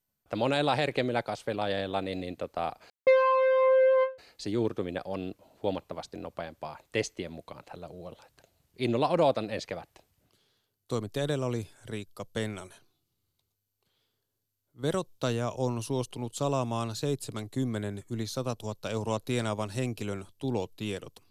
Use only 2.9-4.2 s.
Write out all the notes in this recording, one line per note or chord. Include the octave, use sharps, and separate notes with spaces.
C5